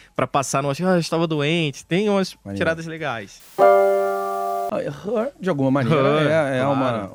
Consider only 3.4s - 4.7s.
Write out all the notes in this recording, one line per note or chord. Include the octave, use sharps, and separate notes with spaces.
G3 D5 F5 G5